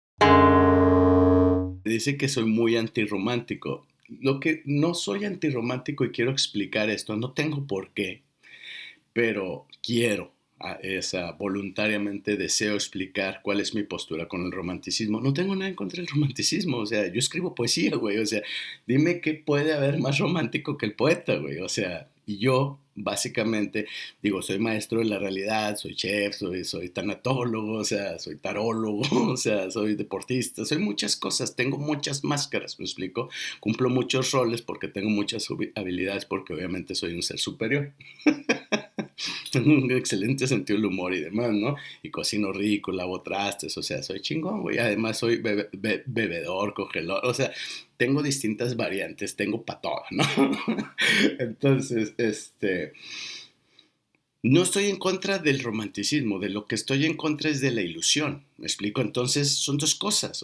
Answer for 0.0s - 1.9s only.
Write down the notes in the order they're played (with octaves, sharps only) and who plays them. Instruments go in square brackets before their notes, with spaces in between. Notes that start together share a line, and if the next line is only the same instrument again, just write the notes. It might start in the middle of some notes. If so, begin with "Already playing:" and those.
[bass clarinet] F#2 [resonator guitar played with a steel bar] D3 G#3